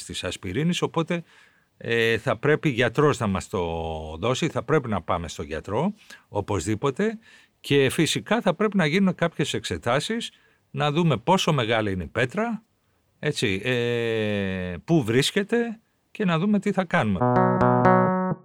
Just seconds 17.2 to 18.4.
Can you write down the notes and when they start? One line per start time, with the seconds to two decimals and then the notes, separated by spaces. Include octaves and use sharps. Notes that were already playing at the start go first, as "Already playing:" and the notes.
Already playing: B2
17.36 F#3
17.61 B2
17.85 F#3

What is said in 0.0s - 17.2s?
της ασπιρίνης, οπότε ε, θα πρέπει γιατρός να μας το δώσει, θα πρέπει να πάμε στο γιατρό, οπωσδήποτε, και φυσικά θα πρέπει να γίνουν κάποιες εξετάσεις, να δούμε πόσο μεγάλη είναι η πέτρα, έτσι, ε, πού βρίσκεται και να δούμε τι θα κάνουμε